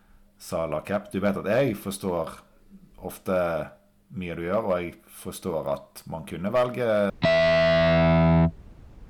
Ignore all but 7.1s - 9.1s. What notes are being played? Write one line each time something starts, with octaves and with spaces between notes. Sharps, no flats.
E2 E5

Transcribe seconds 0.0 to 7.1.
Sala Cap. Du vet at jeg forstår ofte mye du gjør, og jeg forstår at man kunne velge